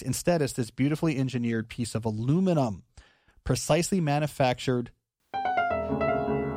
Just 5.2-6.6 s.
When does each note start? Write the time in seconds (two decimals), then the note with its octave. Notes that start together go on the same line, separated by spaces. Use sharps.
5.34 G5
5.45 F#5
5.57 F5
5.70 E1 E5
5.89 D2 C#3
6.01 E5
6.08 E1 F5
6.27 D2 C#3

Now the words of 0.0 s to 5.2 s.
Instead, it's this beautifully engineered piece of aluminum, precisely manufactured,